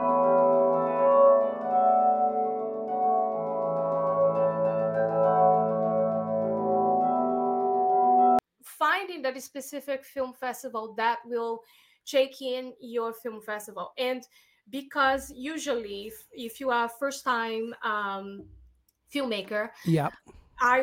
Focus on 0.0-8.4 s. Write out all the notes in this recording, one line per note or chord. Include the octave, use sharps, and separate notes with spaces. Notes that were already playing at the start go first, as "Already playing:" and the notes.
Already playing: E3 A3 B3 C#4 B4
C#3
G3
E3
C#3
E3
A4
C#3 B4
C#3 C#5
A3 D5
C#3
C#3 D5
A3
F#5
D3 E5
D3
D3
D3
D3
A3
A3
A3
C#3 F#5
A3
C#3
E3
C#3
E3
C#3
C#3
A2
E3
A2 A5
A2
A2 A5
A2
A2 G5
E3
A3 F#5
A3
A2
A3
A2
A3
A2
A2
G3
B2
G3
B2
G3 E5
B2
G3
G3
B2
B2
G3
B2
G3 E5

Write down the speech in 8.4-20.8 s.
finding that specific film festival that will take in your film festival. And because usually, if, if you are a first time um, filmmaker, yeah. I